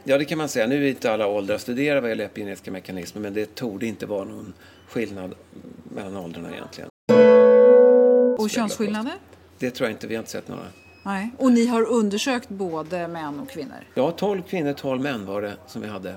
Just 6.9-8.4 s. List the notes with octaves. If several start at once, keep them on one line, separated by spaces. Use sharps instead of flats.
A3 B4 C#5
B3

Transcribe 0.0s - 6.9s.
Ja, det kan man säga. Nu är inte alla åldrar studerade vad gäller epigenetiska mekanismer, men det torde inte vara någon skillnad mellan åldrarna egentligen.